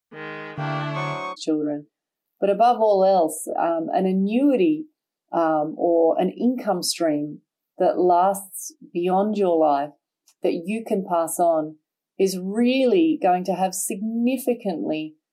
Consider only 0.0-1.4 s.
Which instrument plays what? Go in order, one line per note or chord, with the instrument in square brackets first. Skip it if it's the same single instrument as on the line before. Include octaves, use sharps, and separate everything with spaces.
[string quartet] D#3 G#3
[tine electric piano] D3 [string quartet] A3 D4 E4 [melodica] A#3 G4
[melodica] F#3 C5 D#6 [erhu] C#6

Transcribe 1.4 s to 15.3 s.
children. But above all else, um, an annuity um, or an income stream that lasts beyond your life that you can pass on is really going to have significantly